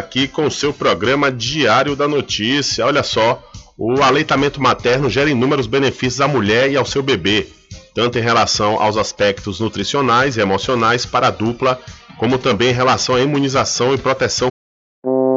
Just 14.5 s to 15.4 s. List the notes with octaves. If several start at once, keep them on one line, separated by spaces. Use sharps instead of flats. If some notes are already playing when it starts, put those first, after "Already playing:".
C3